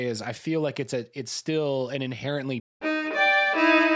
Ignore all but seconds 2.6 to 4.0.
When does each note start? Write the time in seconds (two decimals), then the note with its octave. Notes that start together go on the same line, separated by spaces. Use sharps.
2.83 D#4
3.13 D5 G5
3.56 D#4 E4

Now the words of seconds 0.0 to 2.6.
is I feel like it's a it's still an inherently